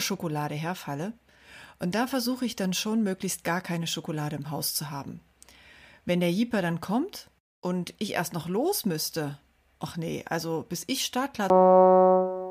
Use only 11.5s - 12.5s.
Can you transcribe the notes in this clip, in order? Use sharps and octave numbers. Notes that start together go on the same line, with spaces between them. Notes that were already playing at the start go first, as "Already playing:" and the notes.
Already playing: F#3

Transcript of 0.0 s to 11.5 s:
Schokolade herfalle. Und da versuche ich dann schon möglichst gar keine Schokolade im Haus zu haben. Wenn der Jeeper dann kommt und ich erst noch los müsste, ach nee, also bis ich startklar